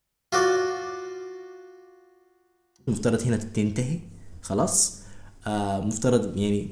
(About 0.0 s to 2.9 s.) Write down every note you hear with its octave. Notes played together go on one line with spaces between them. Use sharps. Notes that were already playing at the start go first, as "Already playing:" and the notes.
F4 F#4 D5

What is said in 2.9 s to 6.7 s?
مفترض هنا تنتهي خلاص. آه مفترض يعني